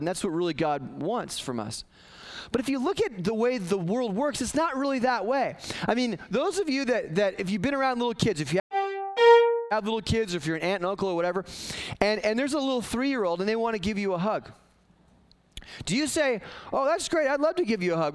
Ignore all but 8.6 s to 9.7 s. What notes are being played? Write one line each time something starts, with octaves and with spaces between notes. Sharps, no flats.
G4
A#4